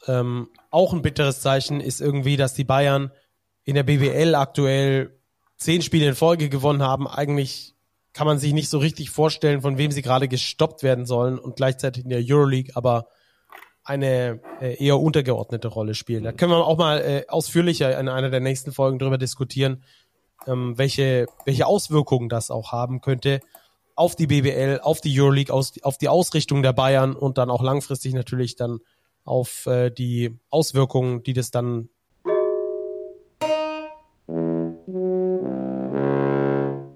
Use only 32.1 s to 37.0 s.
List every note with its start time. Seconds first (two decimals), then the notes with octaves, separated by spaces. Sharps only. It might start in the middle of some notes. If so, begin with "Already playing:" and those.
32.25 F4 F#4 G#4 D#5
33.41 D#4
34.28 E2
34.88 F#3
35.40 C2
35.91 C#2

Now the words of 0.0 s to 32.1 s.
Ähm, auch ein bitteres Zeichen ist irgendwie, dass die Bayern in der BWL aktuell zehn Spiele in Folge gewonnen haben. Eigentlich kann man sich nicht so richtig vorstellen, von wem sie gerade gestoppt werden sollen und gleichzeitig in der Euroleague aber eine äh, eher untergeordnete Rolle spielen. Da können wir auch mal äh, ausführlicher in einer der nächsten Folgen darüber diskutieren, ähm, welche, welche Auswirkungen das auch haben könnte auf die BBL, auf die Euroleague, aus, auf die Ausrichtung der Bayern und dann auch langfristig natürlich dann auf äh, die Auswirkungen, die das dann